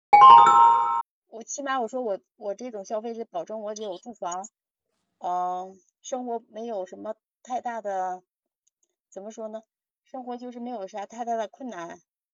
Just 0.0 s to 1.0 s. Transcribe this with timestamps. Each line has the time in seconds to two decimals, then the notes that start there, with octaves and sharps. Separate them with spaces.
0.13 G#5
0.21 C6
0.30 A#5
0.38 D#6
0.46 E6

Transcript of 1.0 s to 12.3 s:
我起码我说我我这种消费是保证我有住房，嗯，生活没有什么太大的，怎么说呢？生活就是没有啥太大的困难，